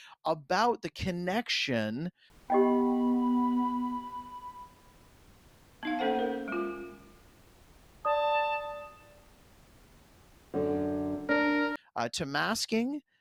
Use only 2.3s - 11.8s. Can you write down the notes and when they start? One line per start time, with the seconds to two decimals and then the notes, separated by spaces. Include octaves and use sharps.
2.50 B3 G4 D#5 G5 B5
5.83 B3 D#4 F5
5.99 A#3 C#4 A4 C5 F#5
6.19 A#4
6.48 G#3 F4
8.05 D5 A5 D#6
10.54 F#2 D3
11.29 D4 A#4